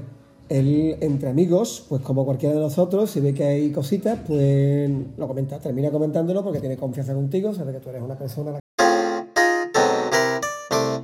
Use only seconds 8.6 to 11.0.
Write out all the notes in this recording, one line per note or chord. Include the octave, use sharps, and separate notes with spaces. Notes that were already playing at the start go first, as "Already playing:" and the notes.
A2 C4 C#4 F4 G#4
D#4 F4 G#4 D#5
G#2 B2 F#3 C4 A4
C3 E4 A#4 B4 C6
D5
C2 A3 C6 D6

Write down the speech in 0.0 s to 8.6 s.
él entre amigos, pues como cualquiera de nosotros, si ve que hay cositas, pues lo comenta, termina comentándolo porque tiene confianza contigo, sabe que tú eres una persona a la